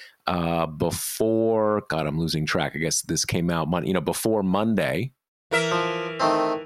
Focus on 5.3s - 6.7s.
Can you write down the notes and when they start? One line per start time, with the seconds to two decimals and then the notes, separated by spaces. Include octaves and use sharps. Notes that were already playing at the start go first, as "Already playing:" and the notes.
5.51 E3 A#4 E5
5.72 F3
6.20 D#3 A3 C4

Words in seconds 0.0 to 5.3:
uh, before. God, I'm losing track. I guess this came out, you know, before Monday.